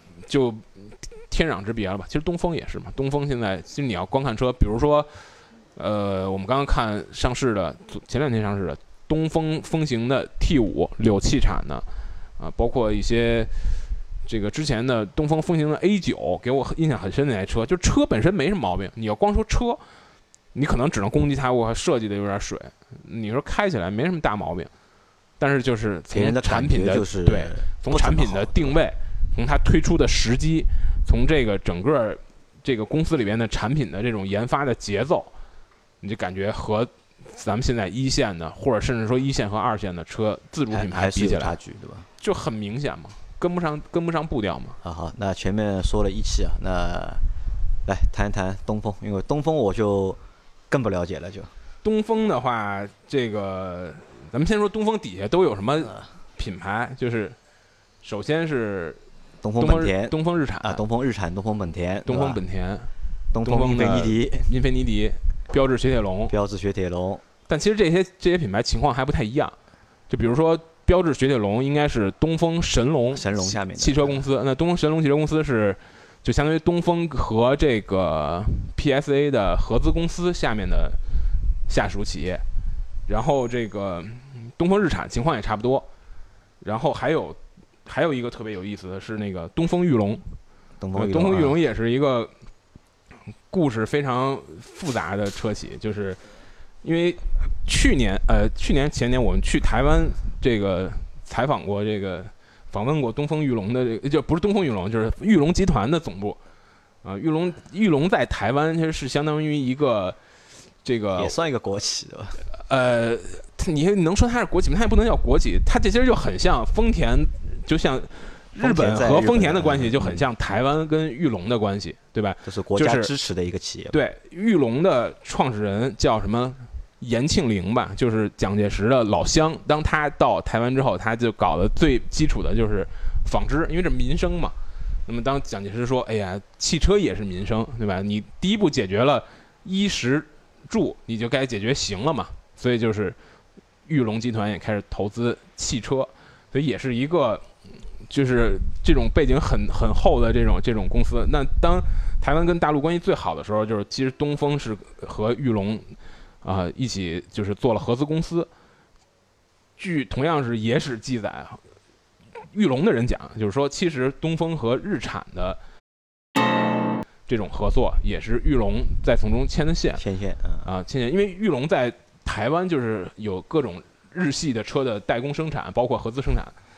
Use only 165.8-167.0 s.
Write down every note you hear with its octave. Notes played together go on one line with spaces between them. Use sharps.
B2 A3 C#4 A4 C5 D#5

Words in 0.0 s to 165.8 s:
就天壤之别了吧？其实东风也是嘛，东风现在其实你要光看车，比如说，呃，我们刚刚看上市的，前两天上市的 东风风行的 T 五柳汽产的，啊，包括一些 这个之前的东风风行的 A 九，给我印象很深的那台车，就车本身没什么毛病，你要光说车，你可能只能攻击它，我设计的有点水，你说开起来没什么大毛病，但是就是从产品的就是对。从产品的定位，从它推出的时机，从这个整个这个公司里边的产品的这种研发的节奏，你就感觉和咱们现在一线的，或者甚至说一线和二线的车自主品牌比起来，有差距，对吧？就很明显嘛，跟不上跟不上步调嘛。啊好，那前面说了一汽啊，那来谈一谈东风，因为东风我就更不了解了，就。东风的话，这个咱们先说东风底下都有什么呃品牌，就是首先是东风日本田。东风日产。啊，东风日产、东风本田、东风本田、东风英菲尼迪、英菲尼迪、标致雪铁龙，标致雪铁龙，但其实这些这些品牌情况还不太一样。就比如说，标致雪铁龙应该是东风神龙神龙下面汽车公司，那东风神龙汽车公司是就相当于东风和这个 PSA 的合资公司下面的 下属企业。然后这个嗯东风日产情况也差不多。然后还有还有一个特别有意思的是那个东风裕隆，东风呃东风裕啊隆也是一个故事非常复杂的车企，就是因为去年呃去年前年我们去台湾这个采访过这个访问过东风裕隆的这个就不是东风裕隆，就是裕隆集团的总部啊、裕隆裕隆在台湾其实是相当于一个这个也算一个国企对吧？呃，它你能说它是国企吗？它也不能叫国企，它这其实就很像丰田，就像日本和丰田的关系，嗯就很像台湾跟玉龙的关系，对吧？这是国就是家支持的一个企业。对，玉龙的创始人叫什么？严庆龄吧，就是蒋介石的老乡。当他到台湾之后，他就搞的最基础的就是纺织，因为这民生嘛。那么当蒋介石说：“哎呀，汽车也是民生，对吧？你第一步解决了衣食住，你就该解决行了嘛。”所以就是玉龙集团也开始投资汽车，所以也是一个就是这种背景很很厚的这种这种公司。那当台湾跟大陆关系最好的时候，就是其实东风是和玉龙啊、一起就是做了合资公司。据同样是野史记载，玉龙的人讲，就是说其实东风和日产的